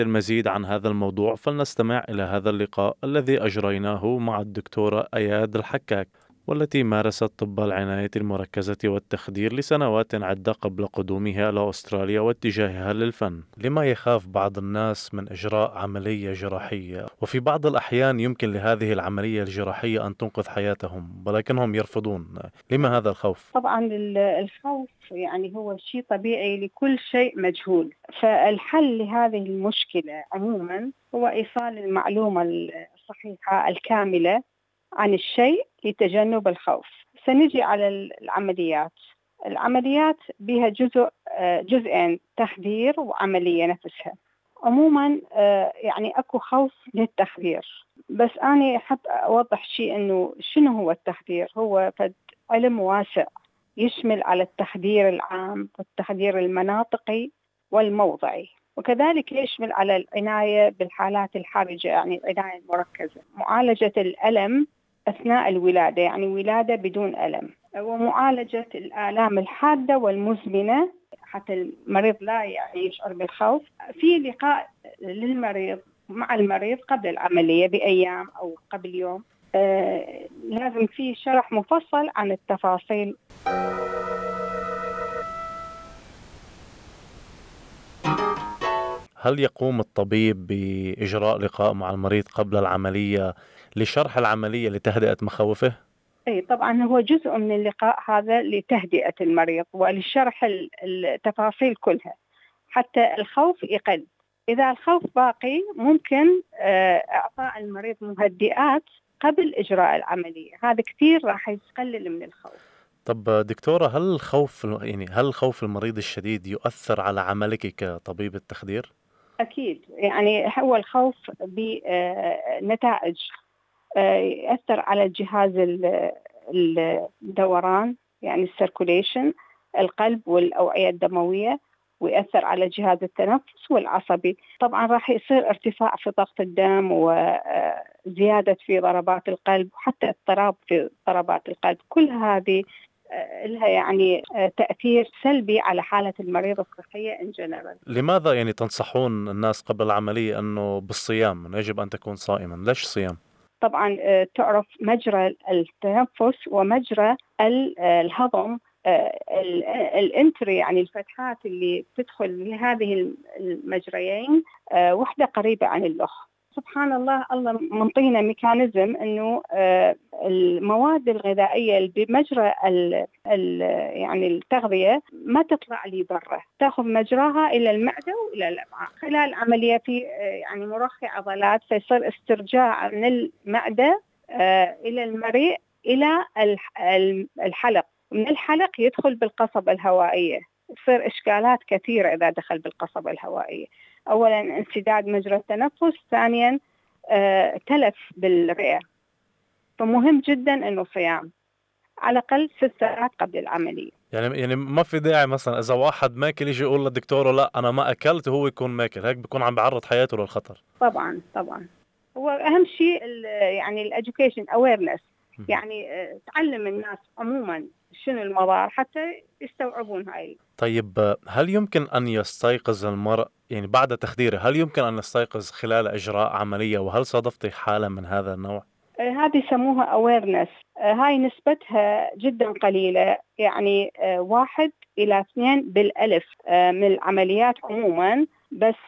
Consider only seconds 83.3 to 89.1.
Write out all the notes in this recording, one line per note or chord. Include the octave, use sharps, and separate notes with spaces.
F#2 F#3 A#4 B4 D#5 E5 G5
D3 D#3 F#3 G3 C4
G2 A#3 G4 G#4 D#5
F2 G#2
F#4 A4 B4 C#5 E5 A5